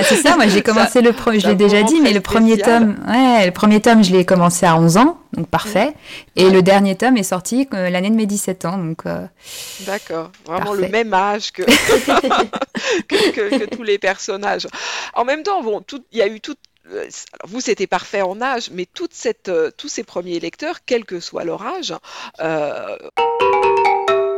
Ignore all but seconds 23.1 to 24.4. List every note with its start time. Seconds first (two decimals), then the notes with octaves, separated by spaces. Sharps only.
23.17 A#4 G5 A#5
23.40 G4 B4 B5
23.53 G#5
23.62 G4 A#4 A#5
23.77 A#5
23.85 G5 G#5
24.08 G4 E5 E6